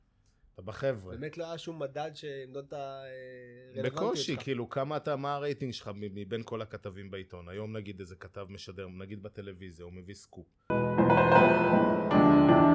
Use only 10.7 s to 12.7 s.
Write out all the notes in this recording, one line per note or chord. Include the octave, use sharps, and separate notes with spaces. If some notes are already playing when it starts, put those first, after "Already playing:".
Already playing: E2 B2 G#3 B4
E2 B2 G#3 C5
B4
C5
C5
F2 C3 F3 G#3 B4
A2 G#3
D2 C3 F3 G#3 D4
E2 C3 E3 D4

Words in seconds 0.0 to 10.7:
אתה בחבר'ה. באמת לא היה שום מדד שימדוד את הרלוונטיות בקושי, שלך. כאילו כמה אתה, מה הרייטינג שלך מבין כל הכתבים בעיתון? היום נגיד איזה כתב משדר, נגיד בטלוויזיה, הוא מביא סקופ.